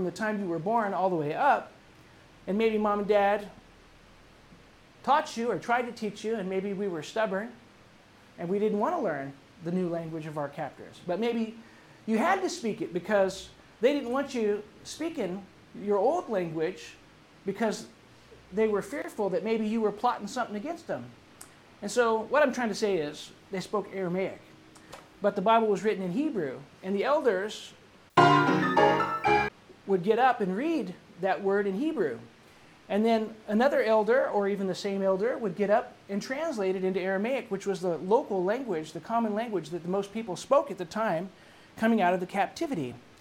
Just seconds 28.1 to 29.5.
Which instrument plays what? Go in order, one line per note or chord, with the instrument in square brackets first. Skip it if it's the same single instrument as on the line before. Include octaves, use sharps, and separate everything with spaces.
[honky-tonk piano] A#2 D3 F4 G4 B5 C6
D#3 F#3 C4
D#6 A6
G1 D#4 G#4 A#4 C#5 A#5
E6
C#2 G#4 G5 D7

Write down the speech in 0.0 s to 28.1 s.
the time you were born all the way up, and maybe mom and dad taught you or tried to teach you, and maybe we were stubborn and we didn't want to learn the new language of our captors. But maybe you had to speak it because they didn't want you speaking your old language because they were fearful that maybe you were plotting something against them. And so, what I'm trying to say is, they spoke Aramaic, but the Bible was written in Hebrew, and the elders